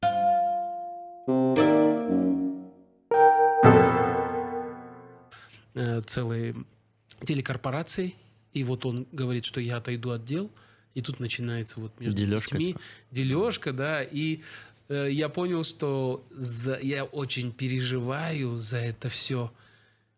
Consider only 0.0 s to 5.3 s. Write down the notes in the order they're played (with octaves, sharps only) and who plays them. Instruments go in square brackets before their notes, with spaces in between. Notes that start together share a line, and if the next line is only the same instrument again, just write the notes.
[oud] F4
[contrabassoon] C3
[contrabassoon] D#3 [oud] A#3 D5 E5
[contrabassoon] F#2
[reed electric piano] A#4 G5
[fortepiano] F2 B2 A4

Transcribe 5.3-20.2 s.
э, целой телекорпорацией. И вот он говорит, что я отойду от дел. И тут начинается вот между Дележка, детьми типа. дележка, да. И э, я понял, что за- я очень переживаю за это все.